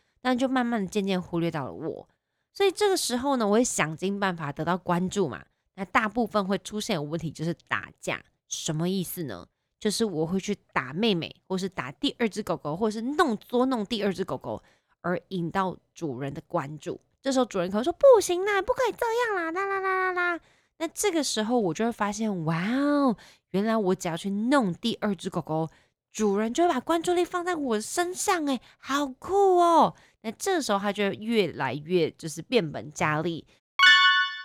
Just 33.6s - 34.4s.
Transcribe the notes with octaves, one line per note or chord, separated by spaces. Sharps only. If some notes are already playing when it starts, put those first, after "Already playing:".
C#6 F#6 A6